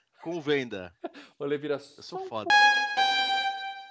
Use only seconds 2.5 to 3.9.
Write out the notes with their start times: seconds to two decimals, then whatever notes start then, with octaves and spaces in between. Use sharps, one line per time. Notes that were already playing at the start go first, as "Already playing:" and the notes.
Already playing: G#5
2.98 G5